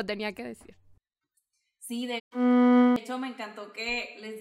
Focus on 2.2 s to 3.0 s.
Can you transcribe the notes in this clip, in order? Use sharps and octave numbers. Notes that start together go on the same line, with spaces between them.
B3